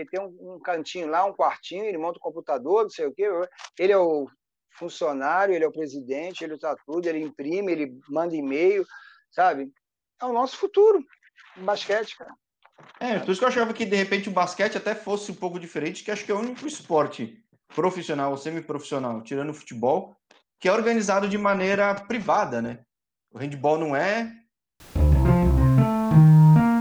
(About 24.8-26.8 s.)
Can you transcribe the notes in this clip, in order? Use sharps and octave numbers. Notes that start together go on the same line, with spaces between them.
D2
C2
F3
C2
C3
A3
D#3
A#3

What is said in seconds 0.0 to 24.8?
Ele tem um, um, cantinho lá, um quartinho, ele monta o computador, não sei o quê. Ele é o funcionário, ele é o presidente, ele está tudo, ele imprime, ele manda e-mail, sabe? É o nosso futuro, basquete, cara. É, por isso que eu achava que de repente o basquete até fosse um pouco diferente, que acho que é o único esporte profissional ou semiprofissional, tirando o futebol, que é organizado de maneira privada, né? O handball não é.